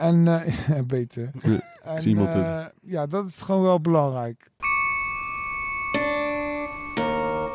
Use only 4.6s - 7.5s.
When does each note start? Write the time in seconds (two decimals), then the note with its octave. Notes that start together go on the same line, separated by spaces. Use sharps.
4.63 C#6 D6 C#7
5.94 D4
6.97 D#2 A#4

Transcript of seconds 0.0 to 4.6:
En eh, beter. Ja, En, iemand eh, ja, dat is gewoon wel belangrijk.